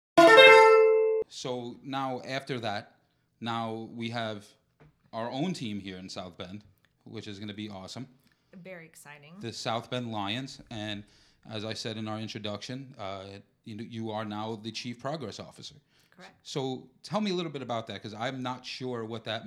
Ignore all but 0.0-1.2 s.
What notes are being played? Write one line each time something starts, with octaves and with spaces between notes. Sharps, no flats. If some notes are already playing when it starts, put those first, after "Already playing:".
E4
A4
C5
A4